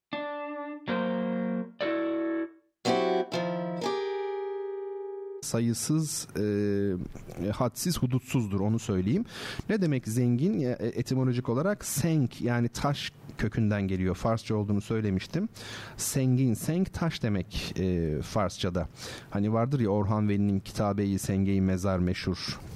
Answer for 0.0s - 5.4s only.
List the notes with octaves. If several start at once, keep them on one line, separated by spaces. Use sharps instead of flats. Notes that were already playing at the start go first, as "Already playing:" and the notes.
D4
F#3 A#3 C5
E4 F#4 A4 D5
F#3 G3 C4 E4 F#4 G4
D#3 F3 E4
G4 G#4 A#4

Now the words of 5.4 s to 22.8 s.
sayısız e, hadsiz hudutsuzdur onu söyleyeyim. Ne demek zengin e, etimolojik olarak senk yani taş kökünden geliyor. Farsça olduğunu söylemiştim. Sengin, senk taş demek e, Farsçada. Hani vardır ya Orhan Veli'nin Kitabe-i Sengeyi Mezar meşhur